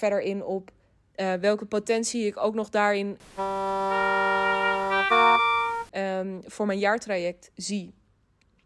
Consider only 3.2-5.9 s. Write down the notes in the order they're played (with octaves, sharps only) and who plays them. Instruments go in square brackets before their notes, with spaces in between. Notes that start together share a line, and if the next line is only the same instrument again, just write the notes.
[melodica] G3
[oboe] A#4
G4
[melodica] A#3 F#4 A#4 [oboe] D6
[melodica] A#4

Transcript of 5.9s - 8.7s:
um, voor mijn jaartraject zie.